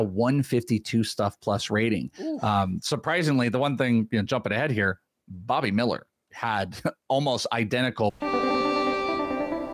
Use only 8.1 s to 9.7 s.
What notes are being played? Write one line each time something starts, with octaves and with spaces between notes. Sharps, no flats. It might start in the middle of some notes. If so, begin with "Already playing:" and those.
D4 G4
B3
C4
D4
C4
D4
D4
C4
E4
D4
C4
D4
E4